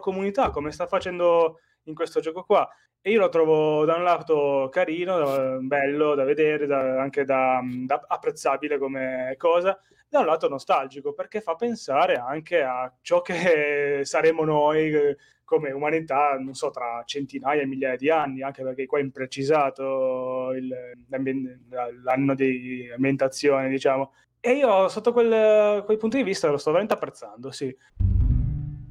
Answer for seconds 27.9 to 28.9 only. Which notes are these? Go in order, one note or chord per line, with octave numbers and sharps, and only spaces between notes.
G2
G2
B2
D3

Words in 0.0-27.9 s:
comunità, come sta facendo in questo gioco qua. E io lo trovo da un lato carino, bello da vedere, da- anche da, da apprezzabile come cosa, da un lato nostalgico, perché fa pensare anche a ciò che saremo noi eh, come umanità, non so, tra centinaia e migliaia di anni, anche perché qua è imprecisato il- l'anno di ambientazione, diciamo. E io sotto quel, quei punti di vista lo sto veramente apprezzando, sì.